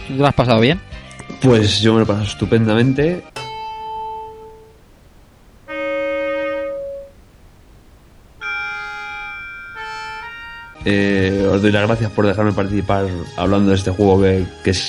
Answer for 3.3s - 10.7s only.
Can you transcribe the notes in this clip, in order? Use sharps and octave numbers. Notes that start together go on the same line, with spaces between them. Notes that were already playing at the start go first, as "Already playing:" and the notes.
A4
D#4 C#5
G#4 F6 G6 D7
A4
A#5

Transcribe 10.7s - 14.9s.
Eh, os doy las gracias por dejarme participar hablando de este juego que, que,